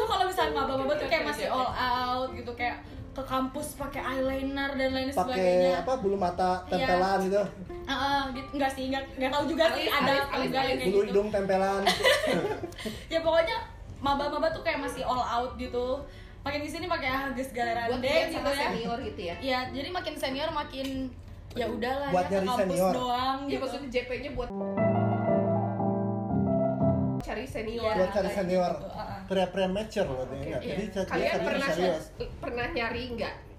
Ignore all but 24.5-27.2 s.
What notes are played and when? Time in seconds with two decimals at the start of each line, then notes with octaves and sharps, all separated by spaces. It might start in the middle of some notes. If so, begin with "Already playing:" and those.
Already playing: G3
24.60 D5
24.77 A2 G3 E5
24.95 F5
25.12 F5
25.24 E5
25.28 G3 D5
25.31 A2
25.45 E5
25.56 G5
25.62 F5
25.79 A2 G3 G5
26.29 C2 C3 G3 F5
26.47 E5
26.59 E5
26.64 F5
26.80 C2 C3 G3 E5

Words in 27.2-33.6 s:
cari senior Iya. Buat cari senior. gitu. Pre-pre mature loh Jadi iya. dia Kalian cari pernah serius. pernah nyari nggak